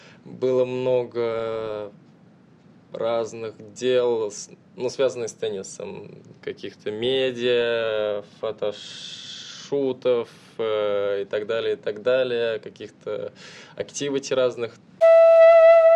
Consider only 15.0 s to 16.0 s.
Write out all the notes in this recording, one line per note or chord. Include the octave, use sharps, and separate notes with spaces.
E5